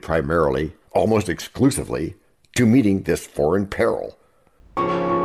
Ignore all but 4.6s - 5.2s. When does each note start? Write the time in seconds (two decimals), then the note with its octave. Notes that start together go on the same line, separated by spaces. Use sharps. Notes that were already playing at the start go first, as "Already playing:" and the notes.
4.77 C#3 F3 A#3 C#6
5.09 C#6